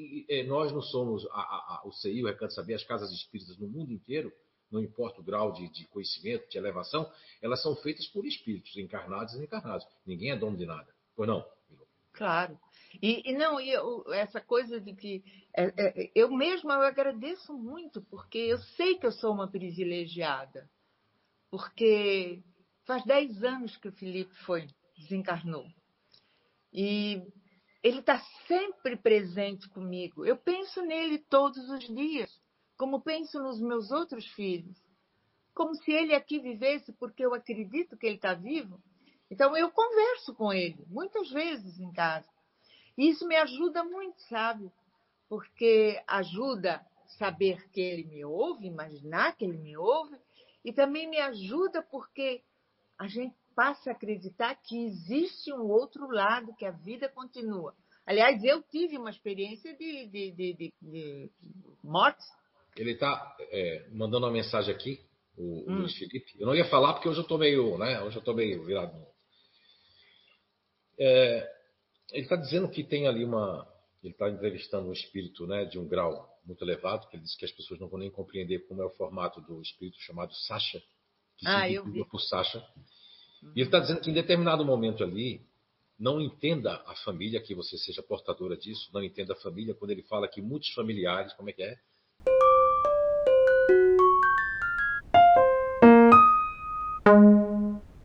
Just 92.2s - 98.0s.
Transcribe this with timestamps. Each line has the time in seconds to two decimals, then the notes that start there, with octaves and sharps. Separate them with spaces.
92.27 C5
92.41 D6
92.85 D5
93.27 C5
93.47 F#6
93.69 F#4
93.99 C#6
94.23 G6
94.38 A6
94.62 F6
94.78 G#6
95.14 F5
95.36 C5
95.82 A#3
96.12 D#6
97.06 G#3